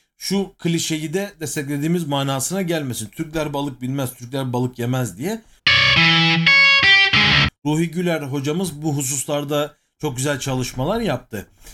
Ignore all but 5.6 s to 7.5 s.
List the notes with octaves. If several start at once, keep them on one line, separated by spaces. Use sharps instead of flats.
C#5 D5
E3
C#5
G4
D3 G#3
C#2 D3